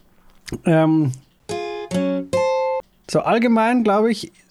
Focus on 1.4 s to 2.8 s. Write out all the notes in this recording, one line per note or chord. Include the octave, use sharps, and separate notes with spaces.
F4 G#4
F#3 C#4
C5 A5